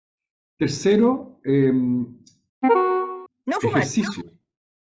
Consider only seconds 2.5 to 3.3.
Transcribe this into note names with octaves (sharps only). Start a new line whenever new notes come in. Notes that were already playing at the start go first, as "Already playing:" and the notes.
C4
A#4
F#4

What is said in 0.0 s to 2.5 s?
Tercero, eh, no